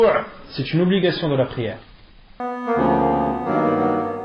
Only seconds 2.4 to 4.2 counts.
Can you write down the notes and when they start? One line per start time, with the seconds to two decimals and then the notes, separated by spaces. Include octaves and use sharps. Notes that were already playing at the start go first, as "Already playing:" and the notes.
Already playing: B3
2.66 A#3
2.76 D2 C#3 F3 B3
2.99 A#3
3.10 B3
3.45 G2 D#3 F#3 A#3
3.80 B3
3.97 B3